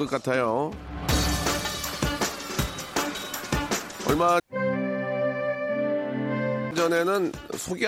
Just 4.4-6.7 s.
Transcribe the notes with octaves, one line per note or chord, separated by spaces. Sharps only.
C3 G3 C4 C5
D5
C3 A3 D4
C5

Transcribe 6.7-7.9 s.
전에는 속이